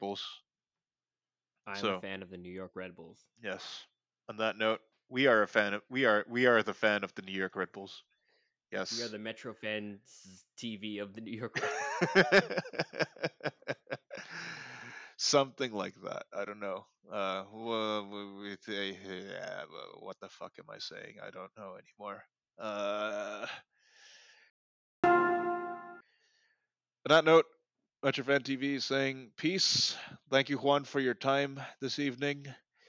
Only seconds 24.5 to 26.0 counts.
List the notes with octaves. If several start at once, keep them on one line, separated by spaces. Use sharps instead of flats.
F4